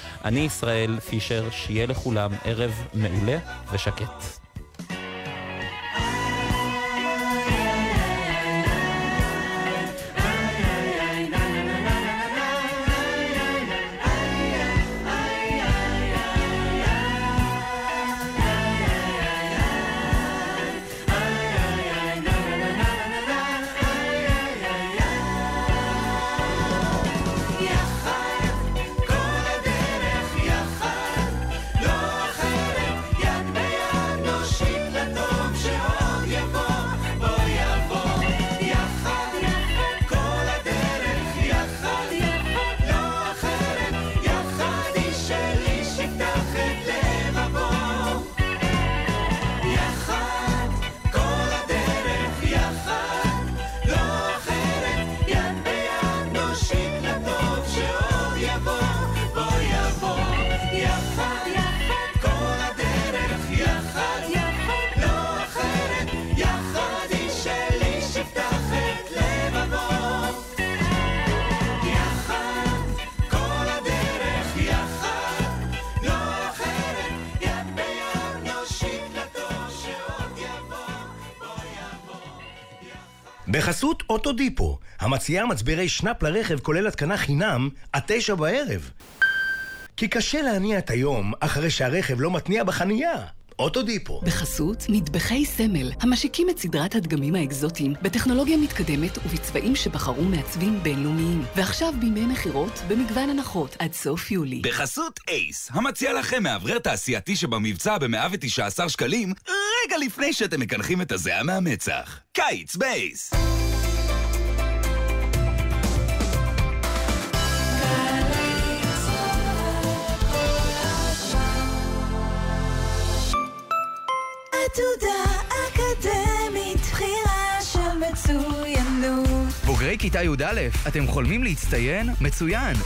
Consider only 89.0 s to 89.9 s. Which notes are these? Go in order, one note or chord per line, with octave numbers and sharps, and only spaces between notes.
G6